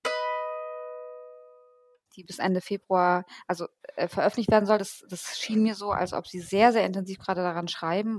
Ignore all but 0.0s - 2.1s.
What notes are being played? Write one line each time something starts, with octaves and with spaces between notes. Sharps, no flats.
B4 D#5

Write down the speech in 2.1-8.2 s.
die bis Ende Februar, also äh, veröffentlicht werden soll. Das, das schien mir so, als ob sie sehr, sehr intensiv gerade daran schreiben